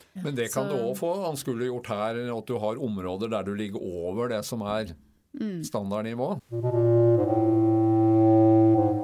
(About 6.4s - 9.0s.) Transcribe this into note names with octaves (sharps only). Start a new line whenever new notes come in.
A#2
B2
A#2
G#2
A2
G#2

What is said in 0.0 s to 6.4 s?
Men det kan så, du òg få. Han skulle gjort her at du har områder der du ligger over det som er mm. standardnivå.